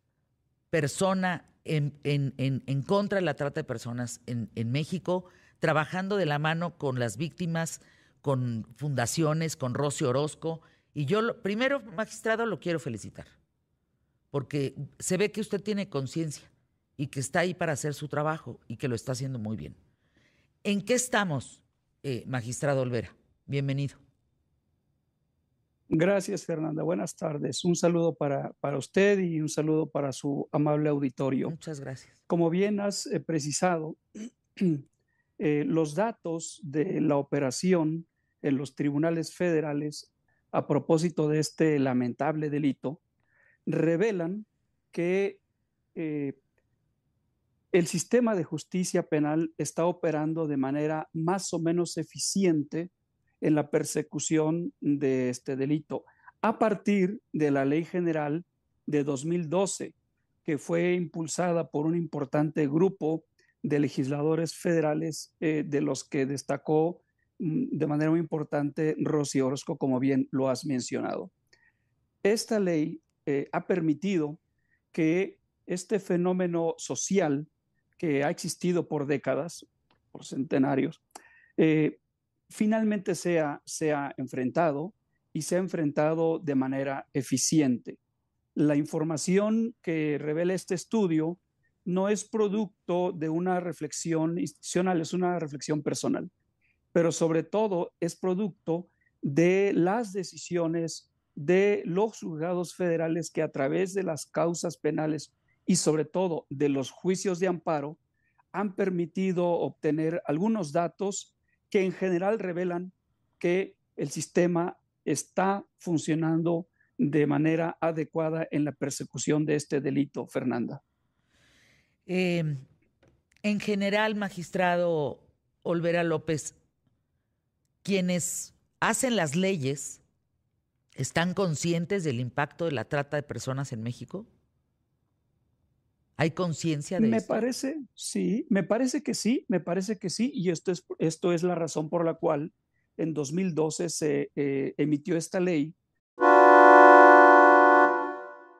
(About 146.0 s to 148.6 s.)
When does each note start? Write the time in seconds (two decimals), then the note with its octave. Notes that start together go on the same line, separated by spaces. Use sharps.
146.20 D4 F4 F#4 B4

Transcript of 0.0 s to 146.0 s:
persona en, en, contra de la trata de personas en, en México, trabajando de la mano con las víctimas, con fundaciones, con Rosy Orozco. Y yo, primero, magistrado, lo quiero felicitar, porque se ve que usted tiene conciencia y que está ahí para hacer su trabajo y que lo está haciendo muy bien. ¿En qué estamos, eh, magistrado Olvera? Bienvenido. Gracias, Fernanda. Buenas tardes. Un saludo para, para, usted y un saludo para su amable auditorio. Muchas gracias. Como bien has eh, precisado, eh, los datos de la operación en los tribunales federales a propósito de este lamentable delito revelan que eh, el sistema de justicia penal está operando de manera más o menos eficiente en la persecución de este delito a partir de la Ley General de 2012, que fue impulsada por un importante grupo de legisladores federales, eh, de los que destacó mm, de manera muy importante Rosy Orozco, como bien lo has mencionado. Esta ley eh, ha permitido que este fenómeno social que ha existido por décadas, por centenarios, eh, finalmente sea, sea enfrentado y se ha enfrentado de manera eficiente. La información que revela este estudio no es producto de una reflexión institucional, es una reflexión personal, pero sobre todo es producto de las decisiones de los juzgados federales que a través de las causas penales y sobre todo de los juicios de amparo han permitido obtener algunos datos que en general revelan que el sistema está funcionando de manera adecuada en la persecución de este delito, Fernanda. Em, en general, magistrado Olvera López, quienes hacen las leyes están conscientes del impacto de la trata de personas en México? ¿Hay conciencia de Me parece, sí, me parece que sí, me parece que sí, y esto es, esto es la razón por la cual en 2012 se eh, emitió esta ley,